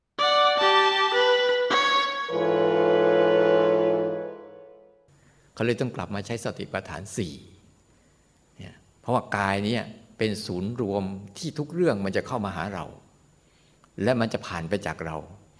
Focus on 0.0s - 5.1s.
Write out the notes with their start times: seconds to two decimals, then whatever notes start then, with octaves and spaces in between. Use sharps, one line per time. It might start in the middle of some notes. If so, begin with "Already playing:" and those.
0.18 D5 F#5
0.57 G4 A5
1.14 B4
1.70 C#5
2.31 G#2 E3 F4 A4 B4 C#5